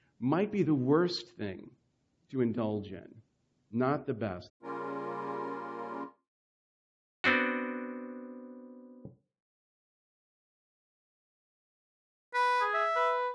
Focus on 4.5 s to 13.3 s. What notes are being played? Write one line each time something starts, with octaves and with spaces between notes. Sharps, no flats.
C#3 G3 A#3 C#4 F4 A#4
B3 C4 D4 F#4
B4
G#4
E5
B4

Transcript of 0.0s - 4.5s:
might be the worst thing to indulge in, not the best.